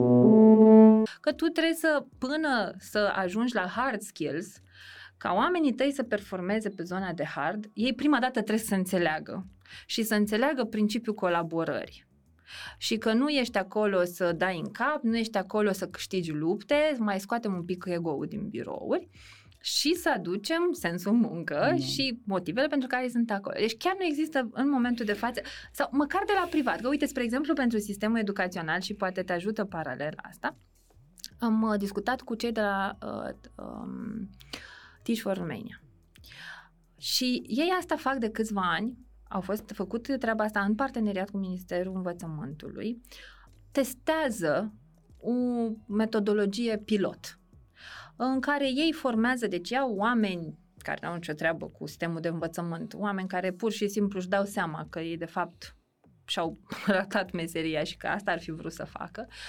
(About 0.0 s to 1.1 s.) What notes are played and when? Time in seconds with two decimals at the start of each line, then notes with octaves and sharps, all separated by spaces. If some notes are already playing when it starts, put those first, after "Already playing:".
Already playing: B2
0.25 A3
0.57 A3